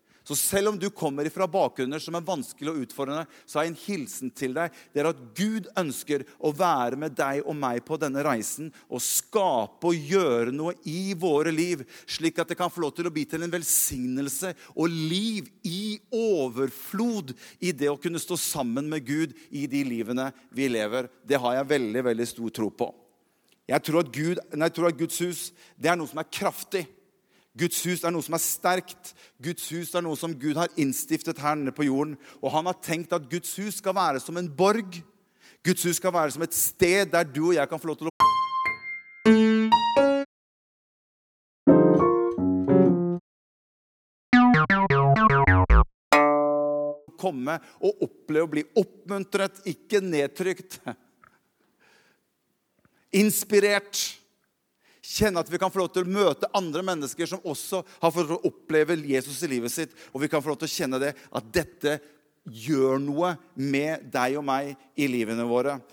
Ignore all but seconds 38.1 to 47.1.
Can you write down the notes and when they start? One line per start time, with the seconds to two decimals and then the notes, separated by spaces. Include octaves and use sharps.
38.20 C6
38.66 C7
39.26 A3
39.72 A#5
39.97 C#4
41.67 D3 F3 G3 D#4 A4 C5
41.99 F4 A#4 C#6
42.38 F#2
42.68 C#3 F#3 G3
42.86 F3
44.33 B3
44.54 D#3
44.70 G3
44.90 C#3
45.16 A3
45.30 C#3
45.47 F#2
45.70 A1
46.13 D3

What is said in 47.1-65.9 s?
å komme og oppleve å bli oppmuntret, ikke nedtrykt. Inspirert. Kjenne at vi kan få lov til å møte andre mennesker som også har fått oppleve Jesus i livet sitt. Og vi kan få lov til å kjenne det, at dette gjør noe med deg og meg i livene våre.